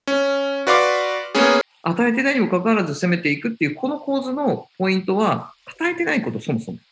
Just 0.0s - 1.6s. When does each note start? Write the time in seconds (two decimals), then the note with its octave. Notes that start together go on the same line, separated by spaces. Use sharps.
0.07 C#4
0.67 F#4 B4 D5 F5 C6 D6
1.35 A#3 B3 C#4 G#4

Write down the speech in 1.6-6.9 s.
与えてないにもかかわらず攻めていくっていう、この構図のポイントは、与えてないこと、そもそも。